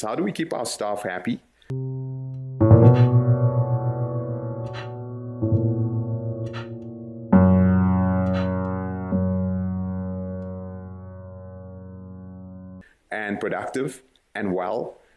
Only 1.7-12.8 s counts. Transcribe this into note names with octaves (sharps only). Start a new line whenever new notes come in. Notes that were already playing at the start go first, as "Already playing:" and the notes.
Already playing: C3
A2
A#2
B2
A2
A#2
F#2
F#2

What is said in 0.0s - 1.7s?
how do we keep our staff happy